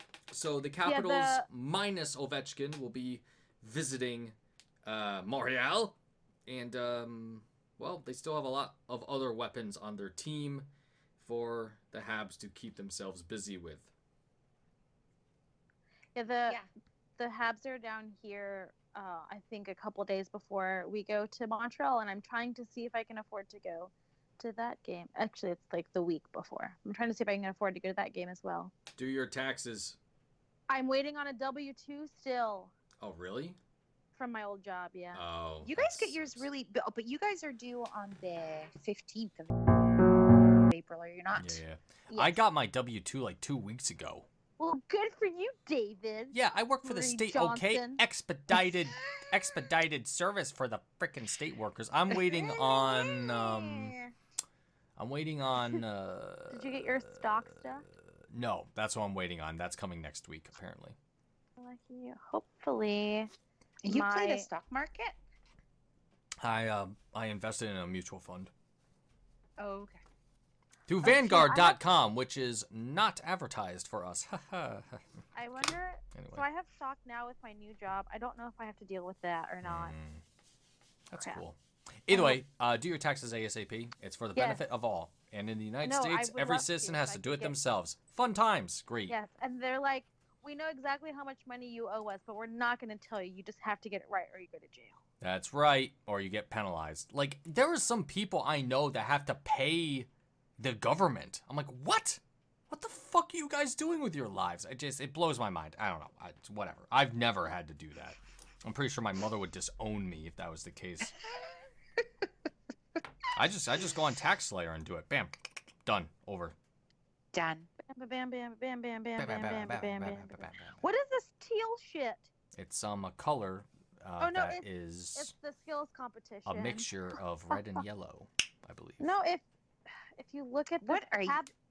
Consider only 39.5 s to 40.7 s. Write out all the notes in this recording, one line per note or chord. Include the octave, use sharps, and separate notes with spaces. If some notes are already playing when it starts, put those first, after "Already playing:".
Already playing: A#1 A#2
A#1
F#3
A#2